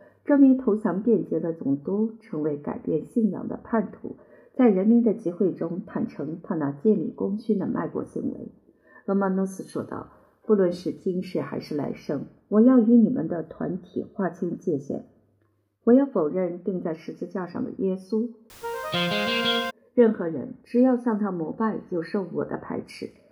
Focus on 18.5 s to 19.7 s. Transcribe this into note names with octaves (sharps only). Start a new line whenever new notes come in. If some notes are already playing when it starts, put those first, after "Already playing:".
A#4
C5
D#5
F3 C5 F5
G#3
A#3
A#3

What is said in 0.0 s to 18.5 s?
这名投降便捷的总督成为改变信仰的叛徒，在人民的集会中坦诚他那建立功勋的卖国行为。罗曼诺斯说道。不论是今世还是来生，我要与你们的团体划清界限。我要否认钉在十字架上的耶稣。